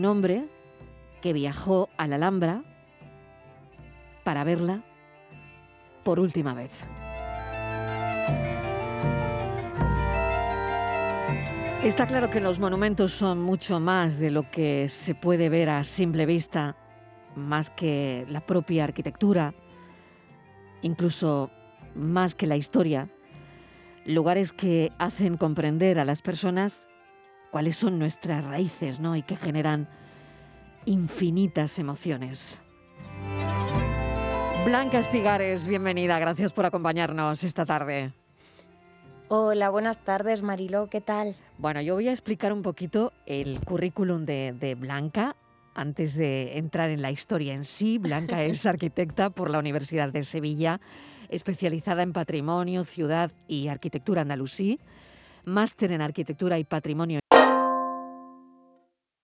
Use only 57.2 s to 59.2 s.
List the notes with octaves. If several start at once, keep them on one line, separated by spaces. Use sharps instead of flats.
F3 C4 D#5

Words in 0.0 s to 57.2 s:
un hombre que viajó a la Alhambra para verla por última vez. Está claro que los monumentos son mucho más de lo que se puede ver a simple vista, más que la propia arquitectura, incluso más que la historia, lugares que hacen comprender a las personas cuáles son nuestras raíces ¿no? y que generan infinitas emociones. Blanca Espigares, bienvenida, gracias por acompañarnos esta tarde. Hola, buenas tardes Mariló, ¿qué tal? Bueno, yo voy a explicar un poquito el currículum de, Blanca antes de entrar en la historia en sí. Blanca es arquitecta por la Universidad de Sevilla, especializada en patrimonio, ciudad y arquitectura andalusí, máster en arquitectura y patrimonio